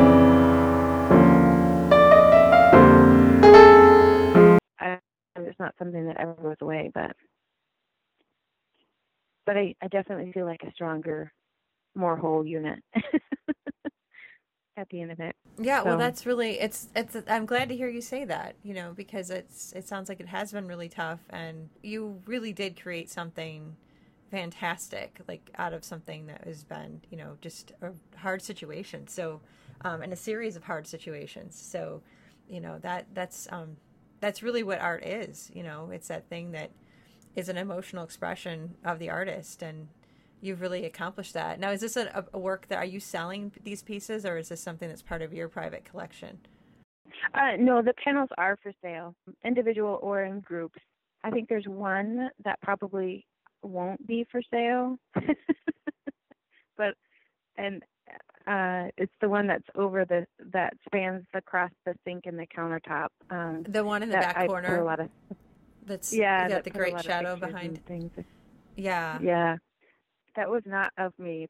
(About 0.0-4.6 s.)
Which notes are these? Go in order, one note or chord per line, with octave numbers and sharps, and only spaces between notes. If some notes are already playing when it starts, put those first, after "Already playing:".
Already playing: F2 C#3 E3 C4 D5
D#2 D3 F3 A#3 C#4
D5
D#5
E5
F5
F2 D3 G3 A#3 C5
G#4
A4
F3 G#3